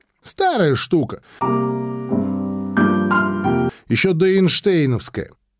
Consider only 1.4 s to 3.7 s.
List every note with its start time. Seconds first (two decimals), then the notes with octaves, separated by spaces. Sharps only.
1.41 C3 G3 A#3 A#5 D6
2.09 G2 G3 C4
2.77 G2 F3 A#3 D6 G6
3.11 C6 F6
3.44 F2 C3 A#3 G5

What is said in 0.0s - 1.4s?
Старая штука,